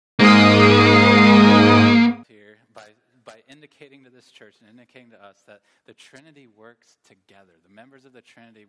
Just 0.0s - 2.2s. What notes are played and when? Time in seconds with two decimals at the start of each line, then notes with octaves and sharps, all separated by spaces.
0.19 G#2 G#3 A#3 D#6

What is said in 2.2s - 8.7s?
here by, by indicating to this church and indicating to us that the Trinity works together. The members of the Trinity